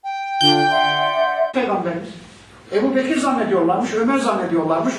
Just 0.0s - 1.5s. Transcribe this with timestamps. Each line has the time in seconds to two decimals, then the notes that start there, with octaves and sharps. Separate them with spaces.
0.04 G5
0.41 D3 D4 F4 G6
0.71 D5 E5 F#5 C6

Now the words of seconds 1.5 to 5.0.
peygamberimiz. Ebu Bekir zannediyorlarmış, Ömer zannediyorlarmış,